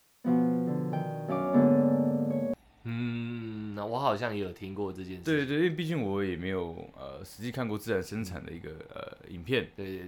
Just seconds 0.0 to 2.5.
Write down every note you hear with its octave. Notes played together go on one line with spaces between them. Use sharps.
B2 F3 B3
D3
D#3 G5
F#2 C#4 F5 D6
G#2 D3 A#3 B3
C#5